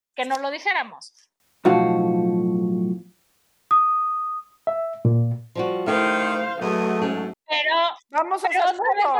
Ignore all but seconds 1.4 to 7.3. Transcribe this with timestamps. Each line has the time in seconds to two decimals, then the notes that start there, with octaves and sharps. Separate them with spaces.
1.65 B1 A2 F3 F#4 F5 F#5
3.71 D#6
4.67 E5
5.05 A#2
5.55 F3 G3 F#4
5.86 D#3 A3 E4 G4 C5 F5
6.61 E2 F#3 A3 B3 G#4 D#5
7.02 G#2 G#3 C#4 G#4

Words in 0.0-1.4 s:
que no lo dijéramos.